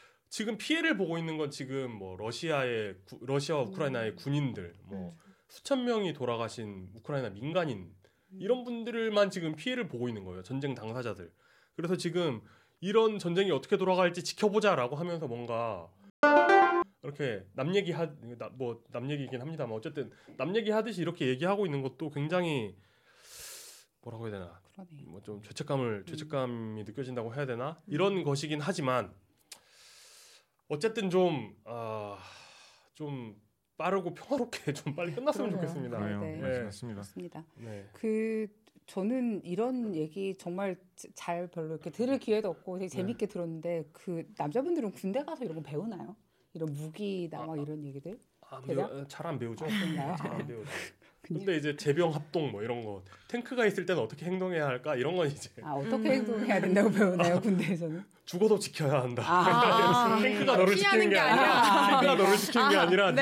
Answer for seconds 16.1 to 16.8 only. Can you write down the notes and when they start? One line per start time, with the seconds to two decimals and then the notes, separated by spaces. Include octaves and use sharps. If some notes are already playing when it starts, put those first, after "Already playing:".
16.23 D4
16.36 F4
16.49 G4
16.62 F4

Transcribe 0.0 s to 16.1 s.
지금 피해를 보고 있는 건 지금 뭐 러시아의 구- 러시아와 우크라이나의 군인들 뭐 수천 명이 돌아가신 우크라이나 민간인 이런 분들만 지금 피해를 보고 있는 거예요. 전쟁 당사자들. 그래서 지금 이런 전쟁이 어떻게 돌아갈지 지켜보자라고 하면서 뭔가